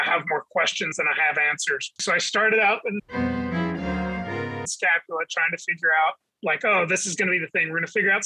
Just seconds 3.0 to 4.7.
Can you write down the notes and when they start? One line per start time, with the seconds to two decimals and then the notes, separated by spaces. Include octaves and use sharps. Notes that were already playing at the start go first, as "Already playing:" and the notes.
3.10 F2 B2 G3 B3 B4 C5
3.49 F3 C4 C#4 E4 G#4
3.80 D2 F#3 A#3 C5 F5
4.26 G#2 C#3 B3 F4 A#4